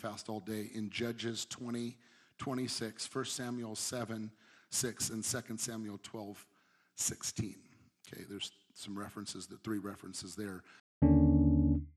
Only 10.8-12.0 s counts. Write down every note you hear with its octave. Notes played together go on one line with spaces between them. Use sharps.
D#2 D3 A#3 C#4 D4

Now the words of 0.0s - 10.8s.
fast all day, in Judges 20, 26, 1 Samuel 7, 6, and 2 Samuel 12, 16. Okay, there's some references, the three references there